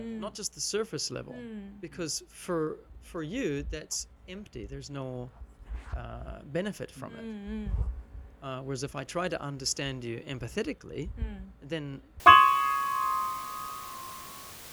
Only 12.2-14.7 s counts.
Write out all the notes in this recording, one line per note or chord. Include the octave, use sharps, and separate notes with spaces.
C6 C#6 D#6 G#6 E7 F#7